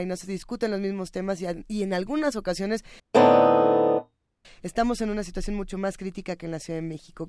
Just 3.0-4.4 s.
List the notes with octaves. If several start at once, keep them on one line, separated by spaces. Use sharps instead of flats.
A2 D3 B3 C4 D4 D#4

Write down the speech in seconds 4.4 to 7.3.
estamos en una situación mucho más crítica que en la Ciudad de México.